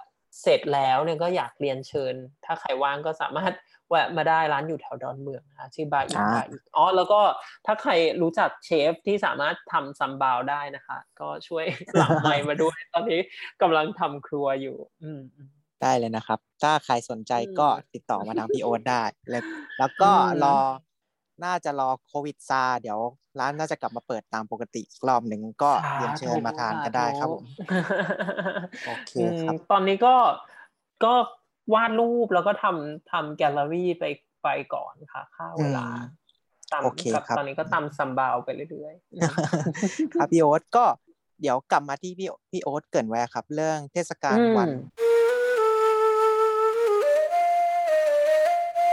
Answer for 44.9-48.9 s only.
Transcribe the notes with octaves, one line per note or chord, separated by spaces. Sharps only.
A#4
B4
A4
A#4
G#4
D5
D#5
F5
D#5
D5
D#5
F5
F5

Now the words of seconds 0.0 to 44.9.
เสร็จแล้วเนี่ยก็อยากเรียนเชิญถ้าใครว่างก็สามารถแวะมาได้ร้านอยู่แถวดอนเมืองนะคะชื่อบาอีกอ่าบาอีกอ๋อแล้วก็ถ้าใครรู้จักเชฟที่สามารถทำซัมบาวได้นะคะ ก็ช่วยหลังไมค์มาด้วย ตอนนี้กำลังทำครัวอยู่ อืมอืมได้เลยนะครับ ถ้าใครสนใจก็อืมติดต่อมาทางพี่โอ๊ตได้แล้วแล้วก็อืมรอน่าจะรอโควิดซาเดี๋ยวร้านน่าจะกลับมาเปิดตามปกติอีกรอบหนึ่งก็เรียนเชิญมาทานก็ได้ครับผมโอเคครับอืมตอนนี้ก็ก็วาดรูปแล้วก็ทำทำแกลเลอรี่ไปไปก่อนค่ะค่าเวลาอืมตามโอเคกับครับตอนนี้ก็ตำซัมบาวไปเรื่อยๆอืมครับพี่โอ๊ตก็เดี๋ยวกลับมาที่พี่พี่โอ๊ตเกรินไว้ครับ เรื่องเทศกาลอืมวัน